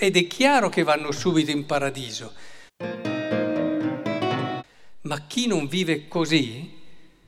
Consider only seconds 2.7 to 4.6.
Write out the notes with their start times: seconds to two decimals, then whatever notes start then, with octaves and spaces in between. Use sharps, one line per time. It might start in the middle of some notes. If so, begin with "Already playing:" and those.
2.80 F3 A#3
3.05 C3 D#4
3.31 F3 A#3
3.56 E2
3.81 C3 D#3
4.06 E2 E4
4.22 F#4
4.31 C3 D#3
4.39 F#4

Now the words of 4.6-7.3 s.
ma chi non vive così